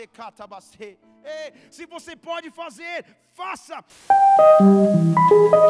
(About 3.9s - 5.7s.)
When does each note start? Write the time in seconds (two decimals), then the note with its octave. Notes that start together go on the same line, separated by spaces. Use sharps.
4.10 G5
4.39 D#5
4.60 G3
4.94 E3
5.17 B5
5.31 G#4
5.53 D#5